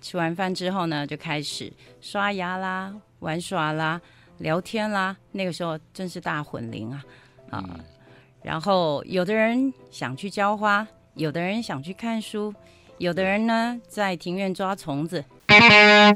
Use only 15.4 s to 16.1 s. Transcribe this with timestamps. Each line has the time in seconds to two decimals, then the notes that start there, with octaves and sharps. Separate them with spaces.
15.50 G#3
15.60 A#3
15.70 G#3